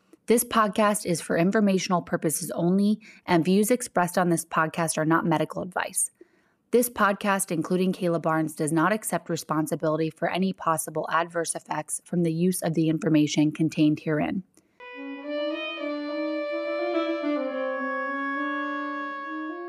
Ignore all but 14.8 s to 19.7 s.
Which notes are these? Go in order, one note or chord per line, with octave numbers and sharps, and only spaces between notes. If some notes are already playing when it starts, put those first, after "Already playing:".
Already playing: B4
C#4
C#4
D4 D5
D#4
E4 D#5
E4
D4 D5
D#4
E4
E4
F4
E4
E4
D4
C4
C4 C#5
C4
C#4
D4
D#4
F4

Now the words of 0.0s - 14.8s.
This podcast is for informational purposes only, and views expressed on this podcast are not medical advice. This podcast, including Kayla Barnes, does not accept responsibility for any possible adverse effects from the use of the information contained herein.